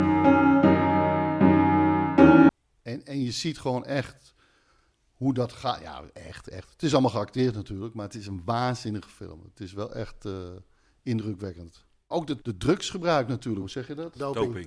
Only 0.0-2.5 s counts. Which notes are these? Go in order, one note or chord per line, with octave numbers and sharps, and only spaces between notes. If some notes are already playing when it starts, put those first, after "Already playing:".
Already playing: F#2 D#3
C#4
F#2 D#3 D#4
F#2 D#3
E2 D#3 C#4